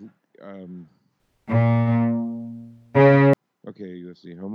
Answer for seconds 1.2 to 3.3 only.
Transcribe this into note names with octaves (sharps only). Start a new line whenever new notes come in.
A#2
C#3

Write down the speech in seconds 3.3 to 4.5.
okay, let's see. Home